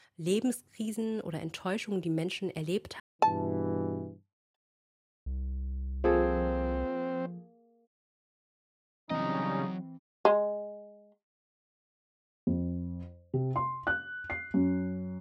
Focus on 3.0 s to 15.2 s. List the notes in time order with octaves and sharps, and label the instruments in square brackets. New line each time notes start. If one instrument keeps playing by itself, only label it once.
[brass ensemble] G2 B2 E3 [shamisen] A5
[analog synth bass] C2
[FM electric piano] F3 [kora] A#3 G#4 A4 [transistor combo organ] C4
[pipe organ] C#3 G3 C#4 [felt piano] E3 C4 [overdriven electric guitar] F#3 D#5 [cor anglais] D#4
[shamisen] G#3
[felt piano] F2
C3
C6
F#6
C7
F#2